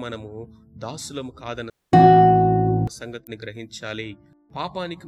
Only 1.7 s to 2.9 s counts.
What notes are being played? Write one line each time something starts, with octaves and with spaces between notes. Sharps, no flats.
A1 E3 C4 F#4